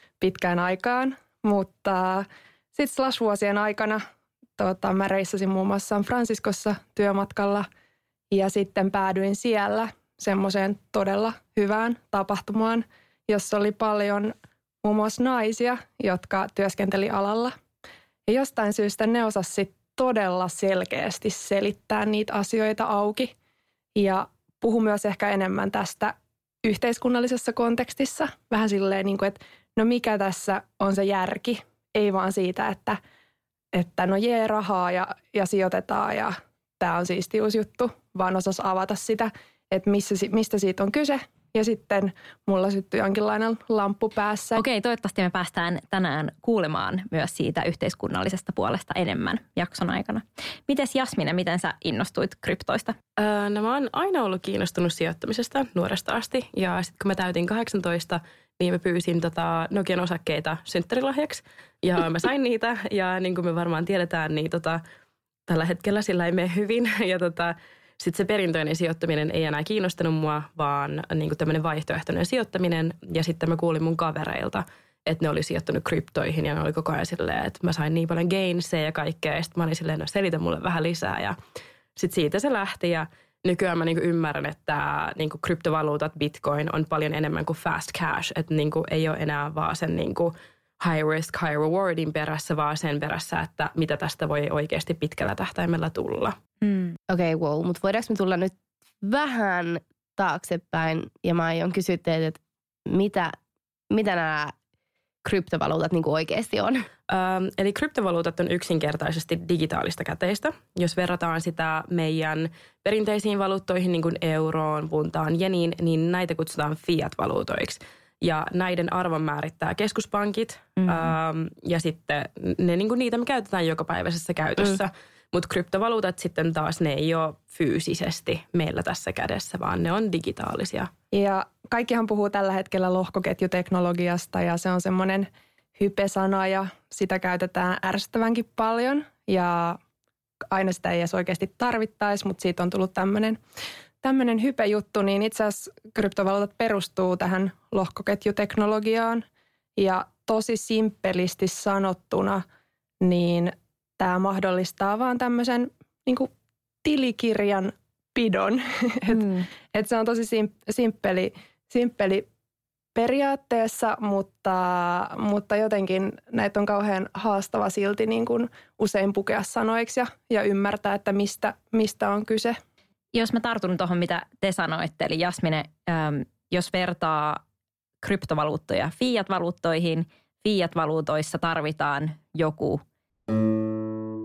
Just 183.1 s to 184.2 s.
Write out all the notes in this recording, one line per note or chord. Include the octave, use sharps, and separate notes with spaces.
A2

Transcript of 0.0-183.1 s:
pitkään aikaan. Mutta sitten Slash-vuosien aikana tota, mä reissasin muun muassa San Franciscossa työmatkalla ja sitten päädyin siellä semmoiseen todella hyvään tapahtumaan, jossa oli paljon muun muassa naisia, jotka työskenteli alalla. Ja jostain syystä ne sit todella selkeästi selittää niitä asioita auki ja puhu myös ehkä enemmän tästä yhteiskunnallisessa kontekstissa. Vähän silleen, niin kuin, että no mikä tässä on se järki, ei vaan siitä, että, että no jee rahaa ja, ja sijoitetaan ja tämä on siisti juttu, vaan osas avata sitä, että missä, mistä siitä on kyse. Ja sitten mulla syttyi jonkinlainen lamppu päässä. Okei, toivottavasti me päästään tänään kuulemaan myös siitä yhteiskunnallisesta puolesta enemmän jakson aikana. Mites Jasmine, miten sä innostuit kryptoista? Öö, no mä oon aina ollut kiinnostunut sijoittamisesta nuoresta asti ja sitten kun mä täytin 18, niin mä pyysin tota Nokian osakkeita synttärilahjaksi ja mä sain niitä ja niin kuin me varmaan tiedetään, niin tota, tällä hetkellä sillä ei mene hyvin ja tota, sitten se perinteinen sijoittaminen ei enää kiinnostanut mua, vaan niin tämmöinen vaihtoehtoinen sijoittaminen. Ja sitten mä kuulin mun kavereilta, että ne oli sijoittanut kryptoihin ja ne oli koko ajan silleen, että mä sain niin paljon gainseja ja kaikkea. Ja sitten mä olin silleen, no selitä mulle vähän lisää ja sitten siitä se lähti ja nykyään mä niinku ymmärrän, että niinku kryptovaluutat, bitcoin on paljon enemmän kuin fast cash. Että niinku ei ole enää vaan sen niinku high risk, high rewardin perässä, vaan sen perässä, että mitä tästä voi oikeasti pitkällä tähtäimellä tulla. Mm. Okei, okay, wow. Mutta voidaanko me tulla nyt vähän taaksepäin ja mä aion kysyä teitä, että mitä, mitä nämä kryptovaluutat niin kuin oikeasti on? Ähm, eli kryptovaluutat on yksinkertaisesti digitaalista käteistä. Jos verrataan sitä meidän perinteisiin valuuttoihin, niin kuin euroon, puntaan, jeniin, niin näitä kutsutaan fiat-valuutoiksi. Ja näiden arvon määrittää keskuspankit mm-hmm. ähm, ja sitten ne, niin kuin niitä me käytetään jokapäiväisessä käytössä. Mm. Mutta kryptovaluutat sitten taas ne ei ole fyysisesti meillä tässä kädessä, vaan ne on digitaalisia. Ja kaikkihan puhuu tällä hetkellä lohkoketjuteknologiasta ja se on semmoinen hypesana ja sitä käytetään ärsyttävänkin paljon ja aina sitä ei edes oikeasti tarvittaisi, mutta siitä on tullut tämmöinen tämmöinen hypejuttu, niin itse asiassa kryptovaluutat perustuu tähän lohkoketjuteknologiaan ja tosi simppelisti sanottuna, niin tämä mahdollistaa vaan tämmöisen niin kuin tilikirjan pidon. et, mm. et se on tosi sim, simppeli, simppeli periaatteessa, mutta, mutta jotenkin näitä on kauhean haastava silti niin kuin usein pukea sanoiksi ja, ja ymmärtää, että mistä, mistä on kyse. Jos mä tartun tuohon, mitä te sanoitte, eli Jasmine, ähm, jos vertaa kryptovaluuttoja fiat-valuuttoihin, fiat-valuutoissa tarvitaan joku